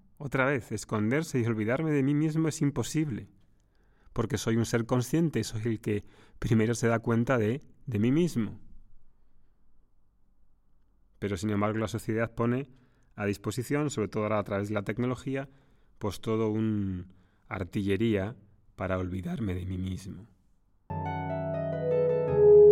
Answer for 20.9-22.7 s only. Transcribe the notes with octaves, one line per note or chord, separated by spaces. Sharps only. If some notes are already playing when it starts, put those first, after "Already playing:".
Already playing: F#2 D#3 F#3 A3 A5
F#5
E5
D#5
B4
A4
A4
E2 C#3 G#3 G#4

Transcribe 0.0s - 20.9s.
Otra vez, esconderse y olvidarme de mí mismo es imposible, porque soy un ser consciente, soy el que primero se da cuenta de, de mí mismo. Pero sin embargo la sociedad pone a disposición, sobre todo a través de la tecnología, pues todo un artillería para olvidarme de mí mismo